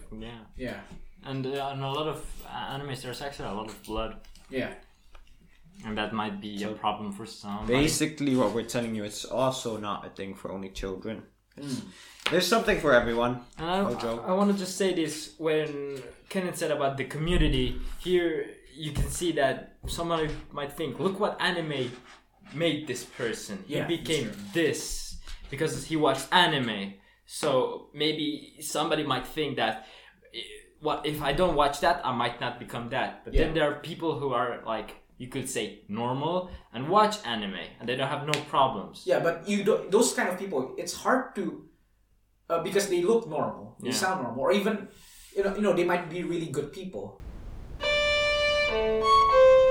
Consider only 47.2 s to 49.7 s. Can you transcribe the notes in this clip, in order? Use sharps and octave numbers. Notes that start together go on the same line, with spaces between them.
D5
A3
C#6
C5